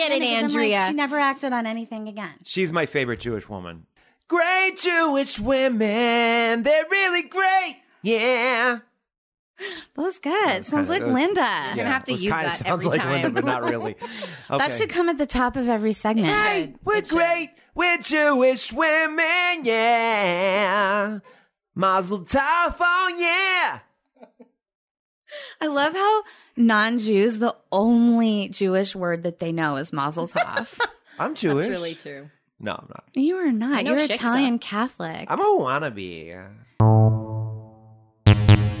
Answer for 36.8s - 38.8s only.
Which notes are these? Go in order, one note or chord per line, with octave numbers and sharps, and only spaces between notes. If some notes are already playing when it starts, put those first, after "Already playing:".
Already playing: A2
G#2
G#2